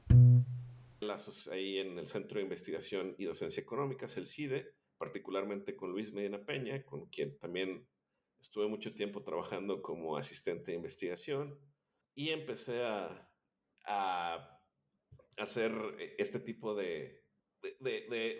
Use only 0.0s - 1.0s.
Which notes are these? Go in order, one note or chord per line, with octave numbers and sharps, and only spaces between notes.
B2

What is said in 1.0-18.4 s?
lazos ahí en el Centro de Investigación y Docencia Económicas, el CIDE, particularmente con Luis Medina Peña, con quien también estuve mucho tiempo trabajando como asistente de investigación y empecé a, a hacer este tipo de, de,